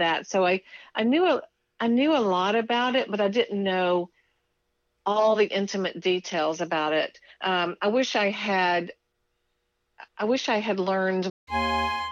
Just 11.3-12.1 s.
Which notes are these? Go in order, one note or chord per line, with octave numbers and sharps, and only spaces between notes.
D#2 G#5 C6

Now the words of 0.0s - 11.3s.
that. So I I knew a I knew a lot about it, but I didn't know all the intimate details about it. Um, I wish I had. I wish I had learned